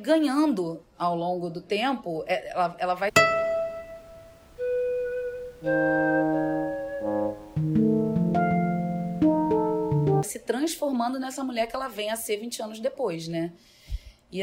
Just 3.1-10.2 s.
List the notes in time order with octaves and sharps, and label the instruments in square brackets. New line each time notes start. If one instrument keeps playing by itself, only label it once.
[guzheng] E5
[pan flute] B4
[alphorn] D#3 [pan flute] C5
[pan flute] C#5
[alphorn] G#2
[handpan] D#3
A3
F3
F5
F3
D#4
A4
D3
G4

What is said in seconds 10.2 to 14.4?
se transformando nessa mulher que ela vem a ser 20 anos depois, né? E